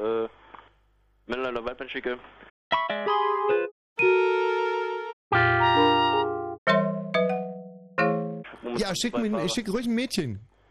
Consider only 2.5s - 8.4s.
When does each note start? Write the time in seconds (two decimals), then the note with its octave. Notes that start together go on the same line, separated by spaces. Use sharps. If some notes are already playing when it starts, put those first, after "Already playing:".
2.72 E5 B5 C#6
2.90 G#3 D5 E5
3.06 G4 G#4 B5 C6
3.49 F4 B4 C5
3.99 F#4 A4 A#4 D#7
5.32 F2 A#2 F4 G4 F#6
5.60 A#5
5.75 D4 A#4 B5
6.13 G#4 G#5
6.67 E3 G3 A#4 C#5 E5 C6
7.14 F#3 B4 E5
7.29 F#5
7.98 E3 A3 E4 G#4 C#5 F5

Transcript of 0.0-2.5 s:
äh, Männer oder Weibchen schicke.